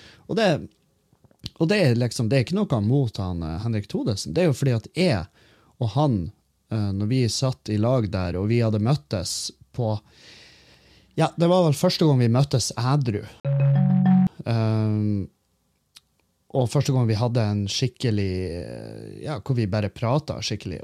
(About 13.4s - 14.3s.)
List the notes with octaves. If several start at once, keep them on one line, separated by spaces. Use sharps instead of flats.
C#3
C#3
F#3
F#3
F#3